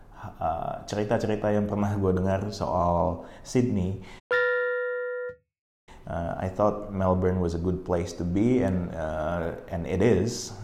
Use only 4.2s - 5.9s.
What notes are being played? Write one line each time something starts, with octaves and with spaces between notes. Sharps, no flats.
B4 F6 A6 A#6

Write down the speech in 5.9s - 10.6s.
uh, I thought Melbourne was a good place to be and uh, and it is.